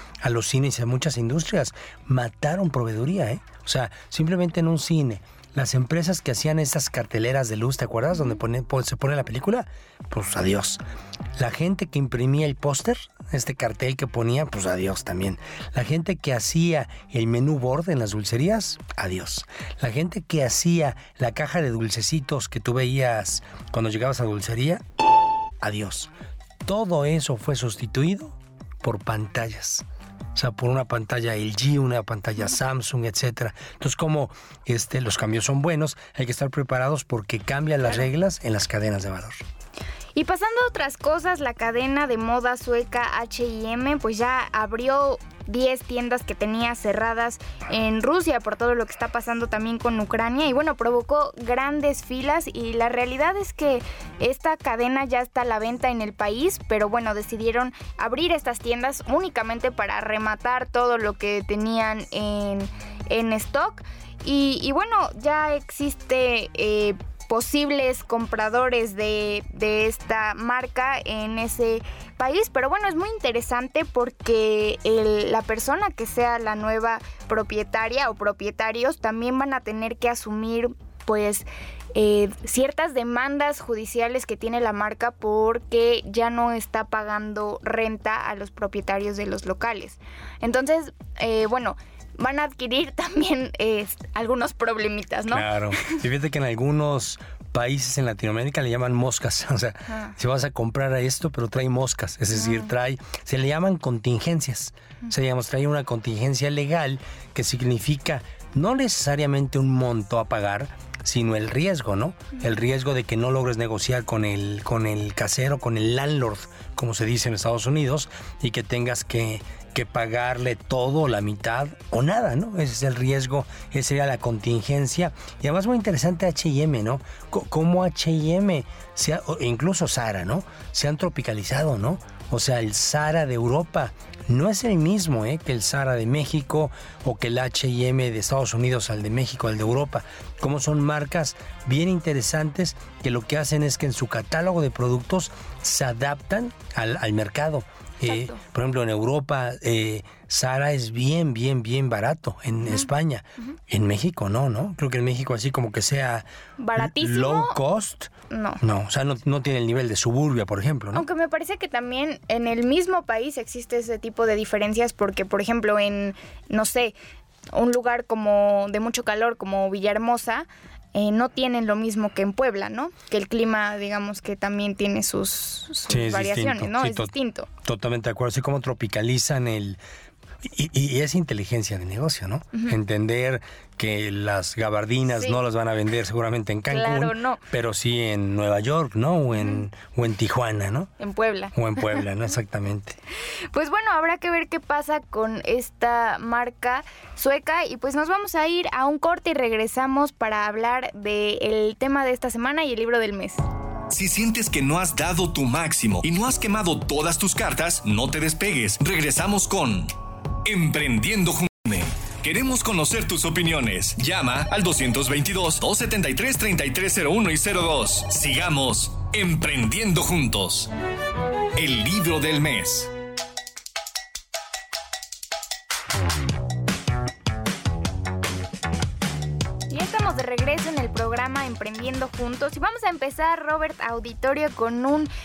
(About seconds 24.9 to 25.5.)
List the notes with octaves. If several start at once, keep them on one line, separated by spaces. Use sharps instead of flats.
A5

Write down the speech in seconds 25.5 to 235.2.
adiós. Todo eso fue sustituido por pantallas o sea, por una pantalla LG, una pantalla Samsung, etcétera. Entonces, como este, los cambios son buenos, hay que estar preparados porque cambian las reglas en las cadenas de valor. Y pasando a otras cosas, la cadena de moda sueca HM pues ya abrió 10 tiendas que tenía cerradas en Rusia por todo lo que está pasando también con Ucrania y bueno, provocó grandes filas y la realidad es que esta cadena ya está a la venta en el país, pero bueno, decidieron abrir estas tiendas únicamente para rematar todo lo que tenían en, en stock. Y, bueno, ya existe eh, posibles compradores de, esta marca en ese país. Pero bueno, es muy interesante porque la persona que sea la nueva propietaria o propietarios también van a tener que asumir pues eh, ciertas demandas judiciales que tiene la marca porque ya no está pagando renta a los propietarios de los locales. Entonces, eh, bueno, van a adquirir también algunos problemitas, ¿no? Claro. fíjate que en algunos países en Latinoamérica le llaman moscas. O sea, si vas a comprar a esto, pero trae moscas. Es decir, ah. trae, se le llaman contingencias. O sea, digamos, trae una contingencia legal que significa no necesariamente un monto a pagar, sino el riesgo, ¿no? El riesgo de que no logres negociar con el, con el casero, con el landlord, como se dice en Estados Unidos, y que tengas que que pagarle todo, la mitad o nada, ¿no? Ese es el riesgo, esa sería la contingencia. Y además muy interesante HM, ¿no? cómo HM, incluso Sara, ¿no? Se han tropicalizado, ¿no? O sea, el Sara de Europa no es el mismo ¿eh? que el Sara de México o que el HM de Estados Unidos al de México, al de Europa. Como son marcas bien interesantes que lo que hacen es que en su catálogo de productos se adaptan al, al mercado. Eh, por ejemplo, en Europa, eh, Sara es bien, bien, bien barato. En España. En México no, ¿no? Creo que en México así como que sea... Baratísimo. Low cost. No. No, o sea, no, tiene el nivel de suburbia, por ejemplo, ¿no? Aunque me parece que también en el mismo país existe ese tipo de diferencias porque, por ejemplo, en, no sé, un lugar como de mucho calor como Villahermosa, eh, no tienen lo mismo que en Puebla, ¿no? Que el clima, digamos, que también tiene sus, variaciones, ¿no? es distinto. Totalmente de acuerdo. Así como tropicalizan el y, es inteligencia de negocio, ¿no? Entender que las gabardinas no las van a vender seguramente en Cancún, no. pero sí en Nueva York, ¿no? O en, o en Tijuana, ¿no? En Puebla. O en Puebla, ¿no? Exactamente. pues bueno, habrá que ver qué pasa con esta marca sueca y pues nos vamos a ir a un corte y regresamos para hablar del tema de esta semana y el libro del mes. Si sientes que no has dado tu máximo y no has quemado todas tus cartas, no te despegues. Regresamos con Emprendiendo Juntos. Queremos conocer tus opiniones. Llama al 222-273-3301 y 02. Sigamos emprendiendo juntos. El libro del mes. de regreso en el Emprendiendo Juntos y vamos a empezar, Robert Auditorio, con un